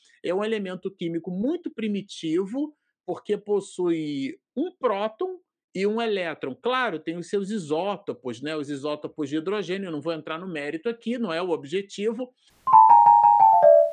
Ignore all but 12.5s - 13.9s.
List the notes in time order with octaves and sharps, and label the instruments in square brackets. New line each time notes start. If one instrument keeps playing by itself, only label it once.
[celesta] C6
A5 B5
G#5 A#5
G#5 A#5
G#5 A#5
G5 A5
F5
D5 E5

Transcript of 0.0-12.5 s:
É um elemento químico muito primitivo, porque possui um próton e um elétron. Claro, tem os seus isótopos, né? Os isótopos de hidrogênio, não vou entrar no mérito aqui, não é o objetivo,